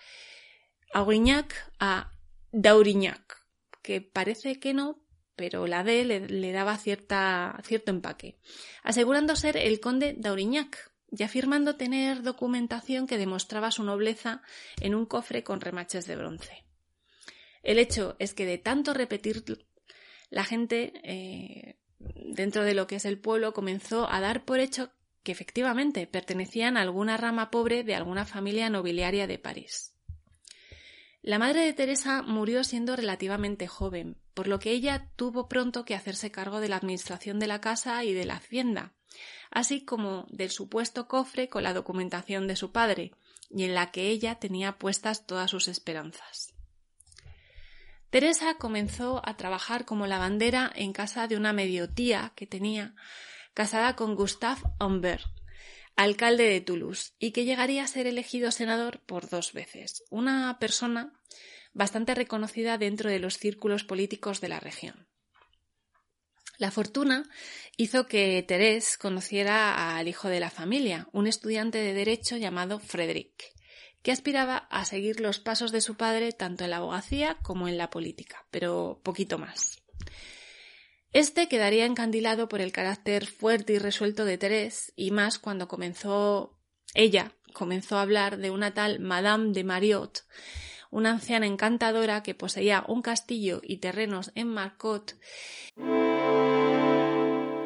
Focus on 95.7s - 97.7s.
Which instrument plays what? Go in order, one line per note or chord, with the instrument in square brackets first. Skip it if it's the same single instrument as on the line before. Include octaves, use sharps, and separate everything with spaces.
[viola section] D3 C4 E4 A4